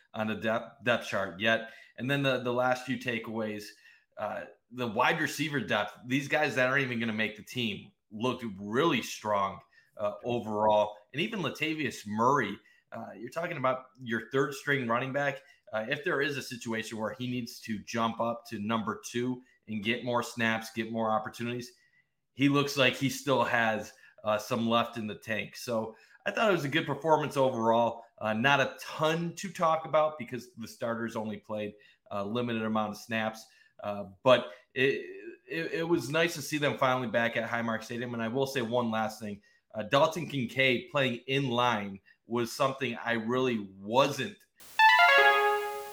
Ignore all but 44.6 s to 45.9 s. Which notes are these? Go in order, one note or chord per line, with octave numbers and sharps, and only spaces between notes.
A5
B5
F5
C#5
G#4